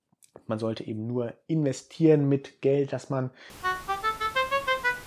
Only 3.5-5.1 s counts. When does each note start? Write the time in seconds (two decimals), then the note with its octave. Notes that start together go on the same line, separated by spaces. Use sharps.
3.64 F#4
3.89 G4
4.04 A4
4.20 A4
4.35 C5
4.52 C#5
4.67 C5
4.84 B4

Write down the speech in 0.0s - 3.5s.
man sollte eben nur investieren mit Geld, das man